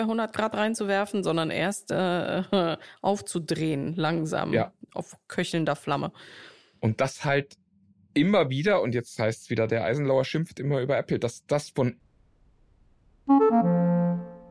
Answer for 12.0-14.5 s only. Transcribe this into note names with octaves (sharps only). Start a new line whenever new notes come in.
C#4
A4
A#3
F3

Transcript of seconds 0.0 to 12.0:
100 Grad reinzuwerfen, sondern erst äh, aufzudrehen, langsam, ja. auf köchelnder Flamme. Und das halt immer wieder, und jetzt heißt es wieder, der Eisenlauer schimpft immer über Apple, dass das von